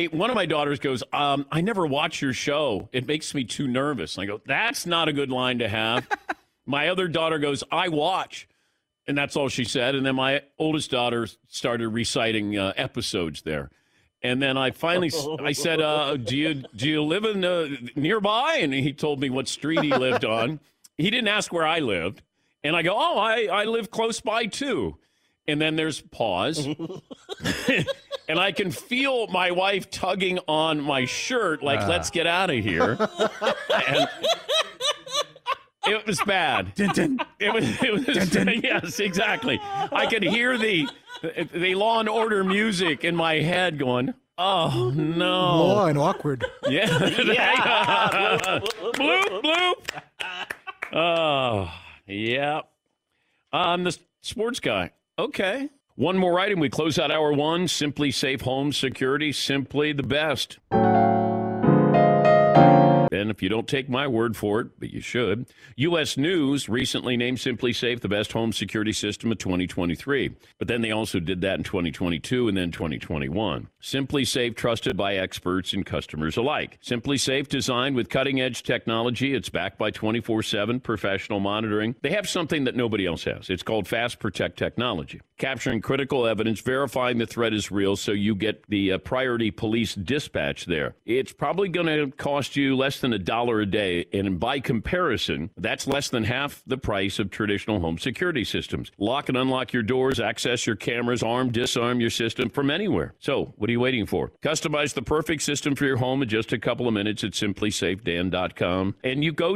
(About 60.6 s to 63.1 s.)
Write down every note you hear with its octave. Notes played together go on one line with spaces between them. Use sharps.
A2 F#3 A3 C#4 G5
F#5
F5 G5
D3 F3 G#3 B3
D#5 F5
D#5 F5
D3 F3 A#3 C#4 F5 G5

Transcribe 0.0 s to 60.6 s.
one of my daughters goes, um, I never watch your show. It makes me too nervous. And I go, that's not a good line to have. my other daughter goes, I watch. And that's all she said. And then my oldest daughter started reciting uh, episodes there. And then I finally, I said, uh, "Do you do you live in uh, nearby?" And he told me what street he lived on. He didn't ask where I lived, and I go, "Oh, I I live close by too." And then there's pause, and I can feel my wife tugging on my shirt, like, Ah. "Let's get out of here." and it was bad. It was. It was. Yes, exactly. I could hear the the Law and Order music in my head going. Oh no! Law and awkward. Yeah. Yeah. bloop bloop. Oh yeah. I'm the sports guy. Okay. One more item. We close out hour one. SimpliSafe Home Security, simply the best.